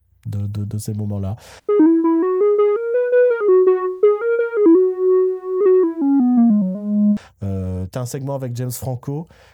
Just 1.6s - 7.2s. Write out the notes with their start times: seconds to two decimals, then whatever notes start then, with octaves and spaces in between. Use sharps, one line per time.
1.69 G#4
1.79 D#4
1.86 E4
2.04 E4
2.22 F#4
2.41 G#4
2.58 G#4
2.76 A#4
2.94 B4
3.12 B4
3.30 A#4
3.41 G#4
3.48 F#4
3.67 F#4
4.03 G#4
4.21 A#4
4.39 A#4
4.57 G#4
4.66 E4
4.75 F#4
5.61 G#4
5.66 F#4
5.83 E4
6.01 C#4
6.20 B3
6.37 A#3
6.50 G#3
6.62 F#3
6.75 G#3